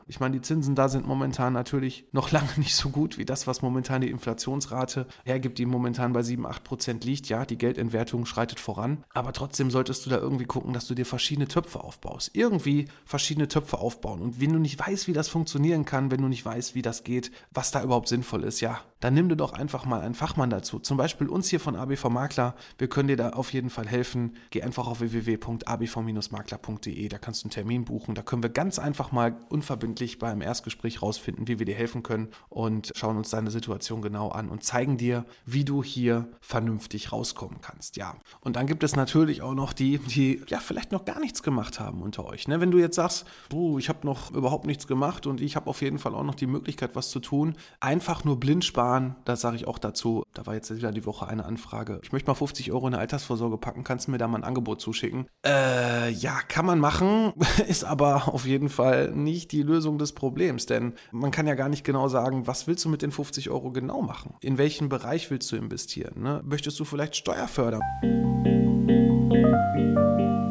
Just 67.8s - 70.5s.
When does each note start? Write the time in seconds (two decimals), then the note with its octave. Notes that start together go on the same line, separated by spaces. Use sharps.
67.81 C2 G5
68.02 C3 G3 A#3
68.24 C2
68.45 C3 G3 A#3
68.67 C2
68.88 C3 G3 A#3
69.10 C2
69.31 C3 G3 A#3
69.44 D#5
69.53 G2 F5
69.74 D3 G3 A#3
69.96 G2 D5
70.18 D3 G3 A#3